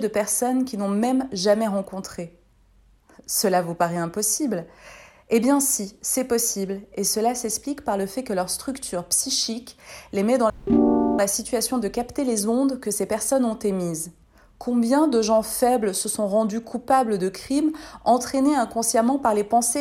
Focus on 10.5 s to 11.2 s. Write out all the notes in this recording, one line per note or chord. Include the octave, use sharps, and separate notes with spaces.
A#3 D4 F#4 G4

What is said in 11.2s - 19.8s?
la situation de capter les ondes que ces personnes ont émises. Combien de gens faibles se sont rendus coupables de crimes entraînés inconsciemment par les pensées